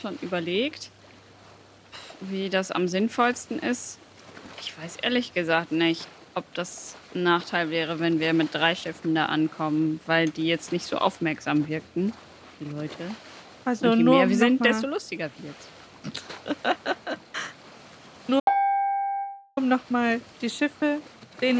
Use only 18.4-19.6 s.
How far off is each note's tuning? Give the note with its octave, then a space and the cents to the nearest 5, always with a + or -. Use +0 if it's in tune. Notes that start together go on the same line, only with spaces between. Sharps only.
G5 +20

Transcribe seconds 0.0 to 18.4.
schon überlegt, wie das am sinnvollsten ist. Ich weiß ehrlich gesagt nicht, ob das ein Nachteil wäre, wenn wir mit drei Schiffen da ankommen, weil die jetzt nicht so aufmerksam wirkten, die Leute. Also Und je nur mehr wir sind, desto lustiger wird's. Nur